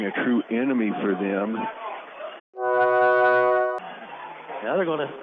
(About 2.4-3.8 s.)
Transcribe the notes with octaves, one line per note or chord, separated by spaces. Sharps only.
F#4 B4 D#5 F#5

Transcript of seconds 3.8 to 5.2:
Now they're going to